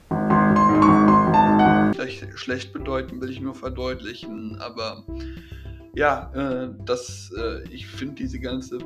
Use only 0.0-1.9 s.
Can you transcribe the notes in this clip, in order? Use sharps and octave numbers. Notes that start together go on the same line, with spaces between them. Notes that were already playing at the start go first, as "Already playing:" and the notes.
G#1
G#1 C6
G#1
C6
G#2
C6
C#6
G#1
G#1 C6
G#1
A5
G#2
F#5
G#1